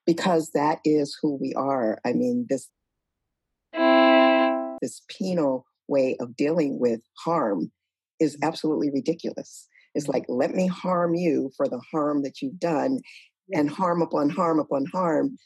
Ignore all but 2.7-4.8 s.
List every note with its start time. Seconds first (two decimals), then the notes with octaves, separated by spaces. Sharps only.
3.75 C4 E4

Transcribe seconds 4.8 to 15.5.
this penal way of dealing with harm is mm-hmm. absolutely ridiculous. It's mm-hmm. like, let me harm you for the harm that you've done. And harm upon harm upon harm